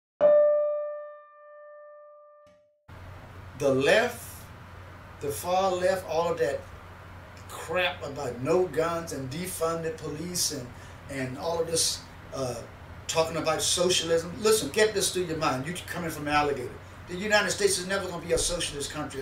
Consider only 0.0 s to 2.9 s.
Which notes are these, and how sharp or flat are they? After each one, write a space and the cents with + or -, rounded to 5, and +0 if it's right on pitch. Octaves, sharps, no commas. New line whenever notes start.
D5 +15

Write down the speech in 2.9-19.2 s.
the left the far left all of that crap about no guns and defund the police and and all of this uh, talking about socialism listen get this through your mind You're coming from alligator The United States is never going to be a socialist country.